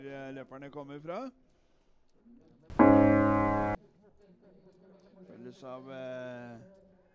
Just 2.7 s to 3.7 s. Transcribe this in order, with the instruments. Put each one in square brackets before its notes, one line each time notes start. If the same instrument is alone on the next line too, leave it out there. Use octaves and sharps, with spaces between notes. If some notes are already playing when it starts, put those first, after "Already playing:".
[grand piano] G#2 G#3 C#4